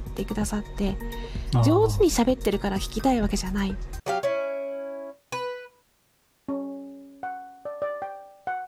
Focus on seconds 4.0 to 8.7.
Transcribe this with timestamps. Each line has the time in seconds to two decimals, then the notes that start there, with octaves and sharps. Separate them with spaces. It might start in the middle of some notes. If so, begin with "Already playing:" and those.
4.06 F#3 G4 F5
4.23 C#4 E4
5.32 B4
6.48 C#4
7.23 F#5
7.65 D5
7.82 D5
8.02 G5
8.47 F#5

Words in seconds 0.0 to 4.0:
てくださって上手に喋ってるから聞きたいわけじゃないっ